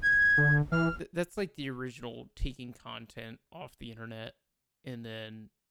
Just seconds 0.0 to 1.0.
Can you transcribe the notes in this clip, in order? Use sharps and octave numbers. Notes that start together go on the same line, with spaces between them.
G#6
D3
E3 F6